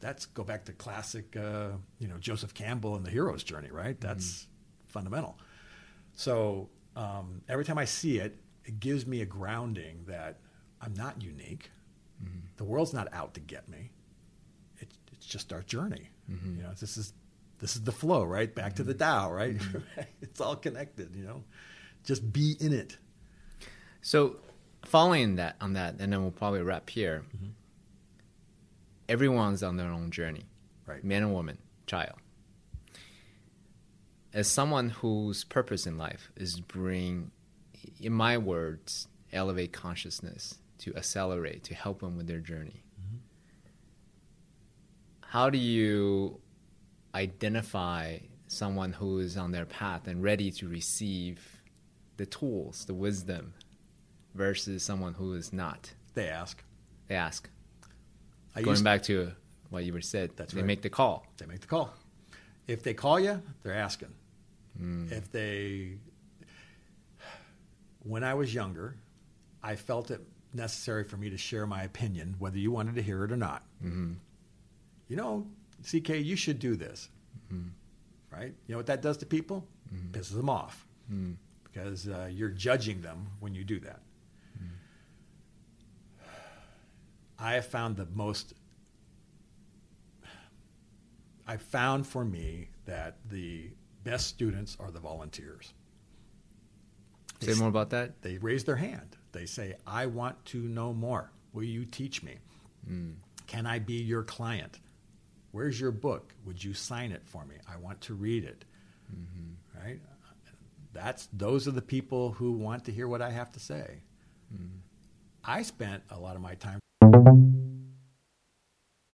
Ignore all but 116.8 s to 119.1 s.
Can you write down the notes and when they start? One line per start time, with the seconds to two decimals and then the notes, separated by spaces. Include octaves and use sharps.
117.02 A2
117.13 B2
117.26 C3